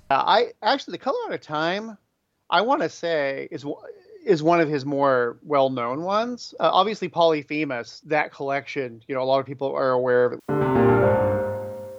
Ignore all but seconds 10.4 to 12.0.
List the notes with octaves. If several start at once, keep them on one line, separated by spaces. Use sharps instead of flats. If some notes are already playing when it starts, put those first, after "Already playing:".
D3 G4
C3
A#2 G4
G2
G#2 C5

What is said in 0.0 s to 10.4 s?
Uh, I actually, The Color Out of Time, I want to say, is is one of his more well-known ones. Uh, obviously, Polyphemus, that collection, you know, a lot of people are aware of at